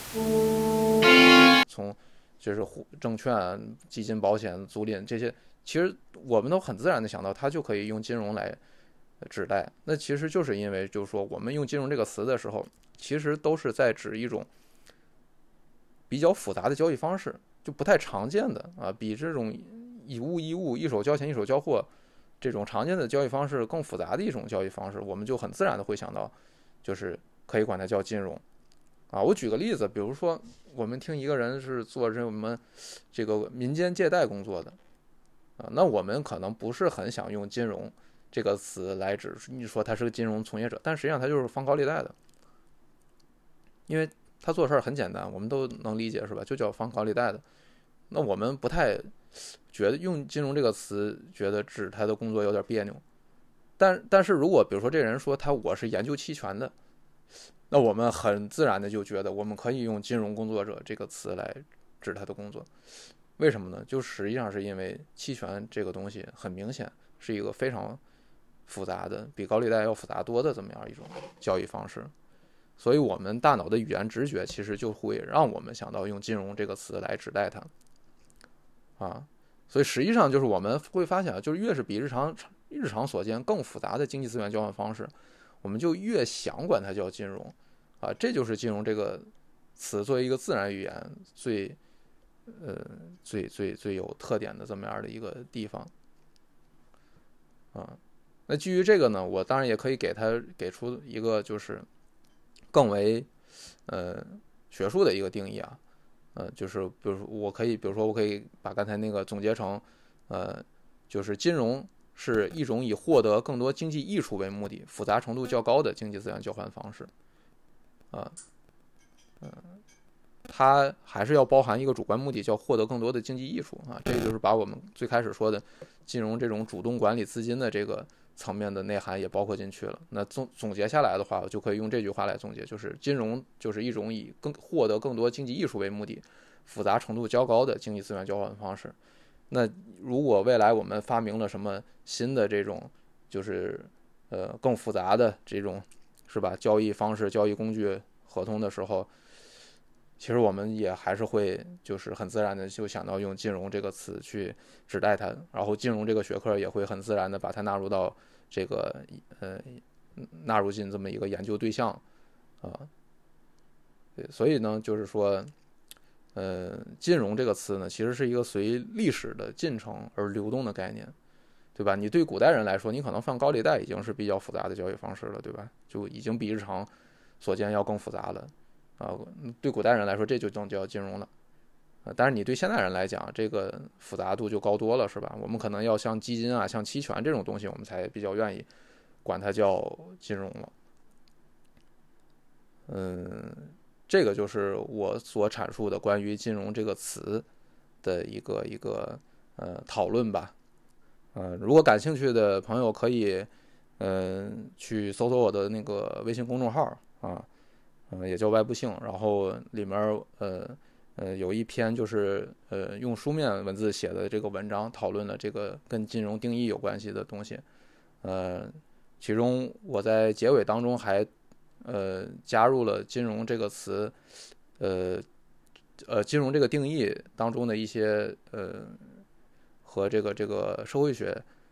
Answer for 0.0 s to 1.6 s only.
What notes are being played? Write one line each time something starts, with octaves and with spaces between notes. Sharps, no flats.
D#2 A3 A4
D3 D#3 C4 C#4 F4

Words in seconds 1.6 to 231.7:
从就是证券、基金、保险、租赁这些，其实我们都很自然的想到它就可以用金融来指代。那其实就是因为就是说我们用金融这个词的时候，其实都是在指一种比较复杂的交易方式，就不太常见的啊，比这种以物易物、一手交钱一手交货。这种常见的交易方式更复杂的一种交易方式，我们就很自然的会想到，就是可以管它叫金融，啊，我举个例子，比如说我们听一个人是做这什么这个民间借贷工作的，啊，那我们可能不是很想用金融这个词来指你说他是个金融从业者，但实际上他就是放高利贷的，因为他做事儿很简单，我们都能理解是吧？就叫放高利贷的，那我们不太。觉得用“金融”这个词，觉得指他的工作有点别扭。但但是如果比如说这人说他我是研究期权的，那我们很自然的就觉得我们可以用“金融工作者”这个词来指他的工作。为什么呢？就实际上是因为期权这个东西很明显是一个非常复杂的，比高利贷要复杂多的这么样一种交易方式。所以我们大脑的语言直觉其实就会让我们想到用“金融”这个词来指代它。啊，所以实际上就是我们会发现啊，就是越是比日常日常所见更复杂的经济资源交换方式，我们就越想管它叫金融，啊，这就是金融这个词作为一个自然语言最呃最最最有特点的这么样的一个地方。啊，那基于这个呢，我当然也可以给它给出一个就是更为呃学术的一个定义啊。呃，就是比如，我可以，比如说，我可以把刚才那个总结成，呃，就是金融是一种以获得更多经济益处为目的、复杂程度较高的经济资源交换方式，啊，嗯，它还是要包含一个主观目的，叫获得更多的经济益处啊。这就是把我们最开始说的金融这种主动管理资金的这个。层面的内涵也包括进去了。那总总结下来的话，我就可以用这句话来总结，就是金融就是一种以更获得更多经济益处为目的、复杂程度较高的经济资源交换方式。那如果未来我们发明了什么新的这种，就是呃更复杂的这种，是吧？交易方式、交易工具、合同的时候，其实我们也还是会就是很自然的就想到用金融这个词去指代它，然后金融这个学科也会很自然的把它纳入到。这个呃，纳入进这么一个研究对象啊，对，所以呢，就是说，呃，金融这个词呢，其实是一个随历史的进程而流动的概念，对吧？你对古代人来说，你可能放高利贷已经是比较复杂的交易方式了，对吧？就已经比日常所见要更复杂了啊。对古代人来说，这就能叫金融了。呃，但是你对现代人来讲，这个复杂度就高多了，是吧？我们可能要像基金啊、像期权这种东西，我们才比较愿意管它叫金融了。嗯，这个就是我所阐述的关于“金融”这个词的一个一个呃讨论吧。呃，如果感兴趣的朋友可以嗯去搜索我的那个微信公众号啊，嗯，也叫外部性，然后里面呃。呃，有一篇就是呃用书面文字写的这个文章，讨论了这个跟金融定义有关系的东西。呃，其中我在结尾当中还呃加入了“金融”这个词，呃呃，金融这个定义当中的一些呃和这个这个社会学